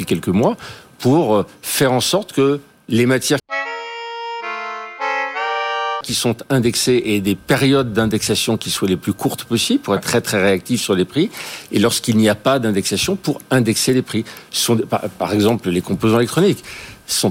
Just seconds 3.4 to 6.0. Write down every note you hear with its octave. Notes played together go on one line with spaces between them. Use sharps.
C#4 E5
A#4
A3 F4
C#4 A4 C5
A#4 D5 G5